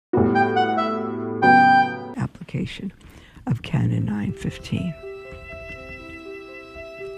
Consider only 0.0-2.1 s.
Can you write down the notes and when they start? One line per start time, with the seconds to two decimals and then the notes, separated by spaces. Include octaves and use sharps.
0.13 A2 G3 B3 F#4
0.35 G5
0.56 F#5
0.77 E5
1.42 C#3 F#3 B3 G5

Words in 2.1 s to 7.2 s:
application of Canon 915.